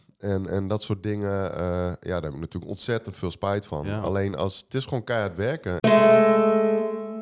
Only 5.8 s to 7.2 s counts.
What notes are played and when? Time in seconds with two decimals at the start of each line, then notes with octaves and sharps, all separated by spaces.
5.84 G#3 A3